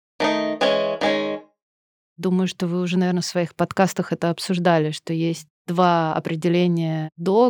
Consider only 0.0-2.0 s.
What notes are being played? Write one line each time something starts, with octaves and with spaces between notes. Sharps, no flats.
D#3 A3 D#4
E3 G#3 C#4
D#3 G#3 C#4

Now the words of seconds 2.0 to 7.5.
Думаю, что вы уже, наверное, в своих подкастах это обсуждали, что есть два определения до